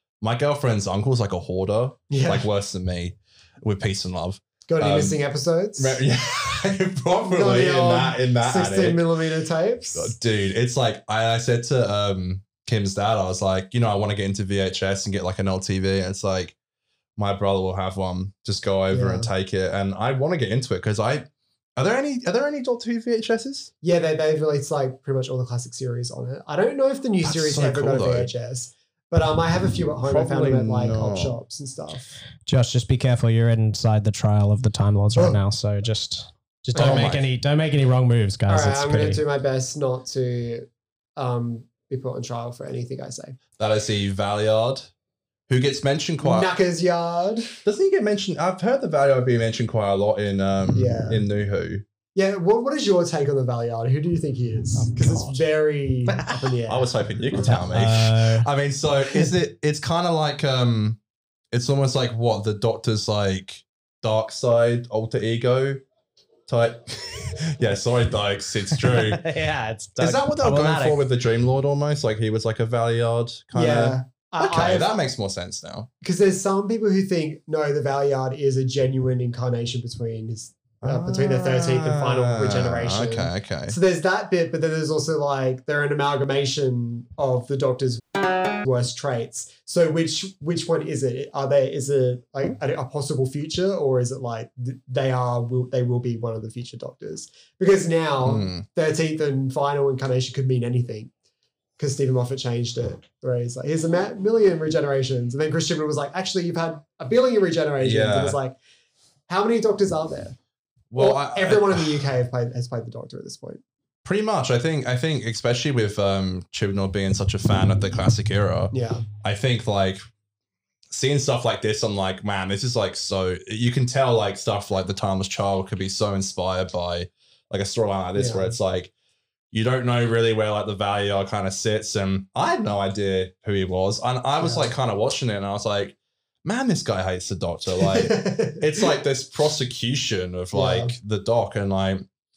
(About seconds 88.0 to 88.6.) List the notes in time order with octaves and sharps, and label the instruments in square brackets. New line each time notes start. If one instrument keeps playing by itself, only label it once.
[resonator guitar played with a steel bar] G3
F#3
G#3